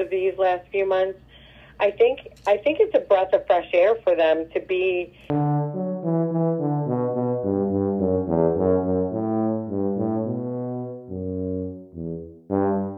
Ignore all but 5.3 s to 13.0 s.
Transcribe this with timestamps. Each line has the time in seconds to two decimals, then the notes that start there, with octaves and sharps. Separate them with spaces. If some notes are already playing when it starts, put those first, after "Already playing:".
Already playing: D3
5.74 F#3
6.03 E3
6.31 E3
6.59 D3
6.87 B2
7.15 B2
7.43 G2
7.72 G2
8.00 F#2
8.27 E2
8.57 F#2
8.84 F#2
9.12 A2
9.69 G2
9.98 A2
10.26 B2
11.10 F#2
11.94 E2
12.50 G2